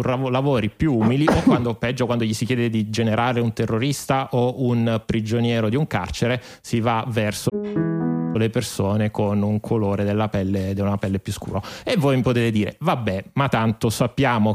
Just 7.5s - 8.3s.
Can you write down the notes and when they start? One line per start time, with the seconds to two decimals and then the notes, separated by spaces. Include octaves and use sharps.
7.52 G#3
7.76 E3
8.00 B3